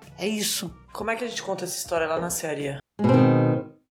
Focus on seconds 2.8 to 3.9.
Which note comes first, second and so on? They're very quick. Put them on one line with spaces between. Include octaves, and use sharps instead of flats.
G#3 B2 C4 D#3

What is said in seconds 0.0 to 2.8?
É isso. Como é que a gente conta essa história lá na série?